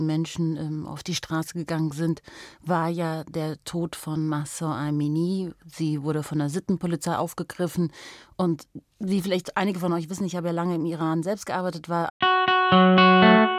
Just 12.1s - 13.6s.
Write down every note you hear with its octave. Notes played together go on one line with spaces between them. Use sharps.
F#4
F#4
F#3
F#4
A3